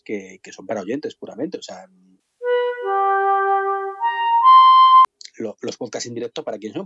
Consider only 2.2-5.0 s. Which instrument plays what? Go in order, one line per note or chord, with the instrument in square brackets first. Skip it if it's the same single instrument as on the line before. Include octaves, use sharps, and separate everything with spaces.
[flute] B4
G4
A#5
C6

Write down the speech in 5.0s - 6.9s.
los podcasts en directo, ¿para quién son?